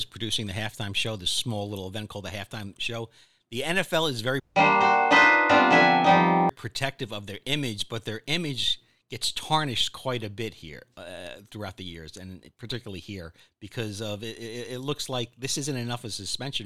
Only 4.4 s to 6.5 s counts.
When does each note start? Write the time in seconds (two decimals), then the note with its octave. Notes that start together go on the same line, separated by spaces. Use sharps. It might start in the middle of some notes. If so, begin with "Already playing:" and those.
4.56 G3 A#3 D4 C5
4.81 F#4 C5
5.11 D4 D#4 F4 B4 C5 D#5
5.49 G3 B3 C4 D4 F4 A#5
5.71 D3 F3 E5 G#5
6.04 F3 G3 D#4